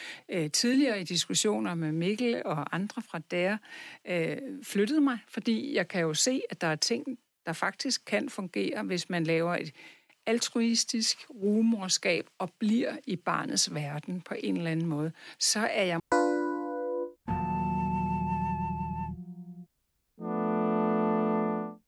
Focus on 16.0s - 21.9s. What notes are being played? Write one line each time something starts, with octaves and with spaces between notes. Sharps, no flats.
D4 F4 B4
D#1 E2 F3 F#3 A#3 A5
F3 A3 B3 D4